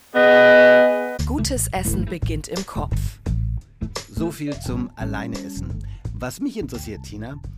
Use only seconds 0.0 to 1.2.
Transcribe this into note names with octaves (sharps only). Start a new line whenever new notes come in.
B3 G#4 D#5